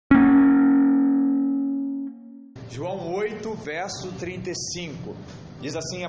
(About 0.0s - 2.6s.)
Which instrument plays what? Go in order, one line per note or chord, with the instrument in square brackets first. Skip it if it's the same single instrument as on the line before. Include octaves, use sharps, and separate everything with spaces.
[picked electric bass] A#3 C#4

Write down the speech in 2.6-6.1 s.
João 8, verso 35. Diz assim a